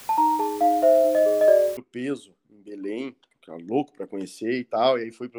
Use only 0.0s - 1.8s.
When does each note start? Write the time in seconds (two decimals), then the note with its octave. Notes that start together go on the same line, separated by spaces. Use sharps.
0.09 A5
0.18 D#4 A#5
0.39 G#4 A5
0.61 D#4 F5
0.82 C5 E5
1.04 D#4
1.15 D#5
1.26 G#4
1.41 D#5
1.48 F#4 D5